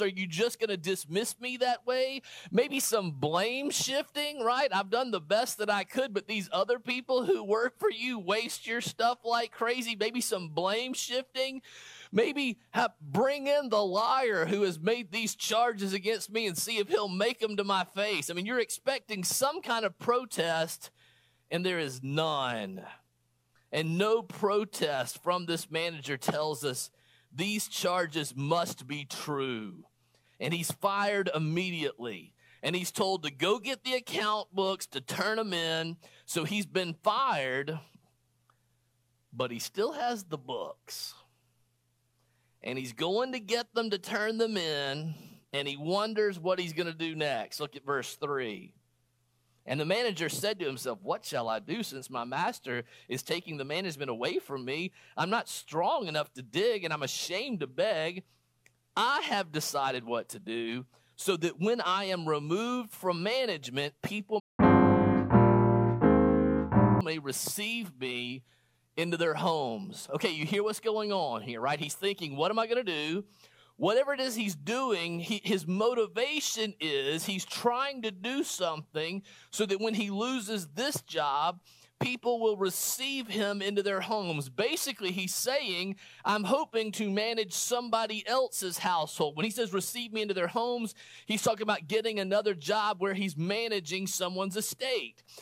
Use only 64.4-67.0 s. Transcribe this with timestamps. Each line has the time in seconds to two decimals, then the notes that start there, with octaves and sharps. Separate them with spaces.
64.59 G#1 G2 F3 G#3 C4
65.30 A#1 A#2 G3
66.01 D#2 D#3 G#3 C4
66.72 A#1 G#2 G3